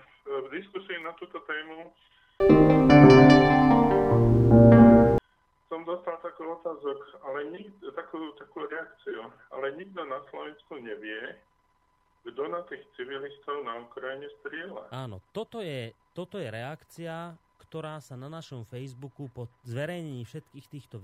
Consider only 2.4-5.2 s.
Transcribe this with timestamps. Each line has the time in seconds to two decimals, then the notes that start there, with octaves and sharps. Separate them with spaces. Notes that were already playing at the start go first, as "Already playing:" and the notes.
Already playing: G4 D5
2.49 D#3 C4
2.70 C4
2.89 D3 D5
3.03 C3
3.10 D5
3.17 D3
3.30 D5
3.50 C4
3.70 A#3
3.91 G3
4.11 A#2
4.30 C2
4.50 C2 A#2
4.72 A#3
4.78 A#2
4.92 C2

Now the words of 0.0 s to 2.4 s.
v diskusii na túto tému